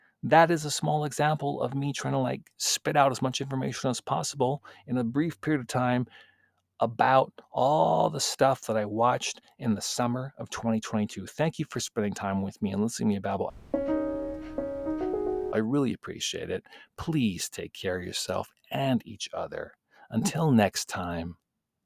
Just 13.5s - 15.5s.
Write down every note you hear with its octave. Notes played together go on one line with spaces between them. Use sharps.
C#4
D#4
C#4
D#4
F#4
G#4
F#4